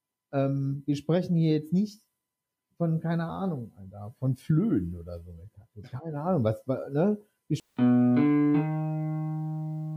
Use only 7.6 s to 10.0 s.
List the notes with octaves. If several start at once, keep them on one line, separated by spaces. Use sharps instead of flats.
B2
D3
D#3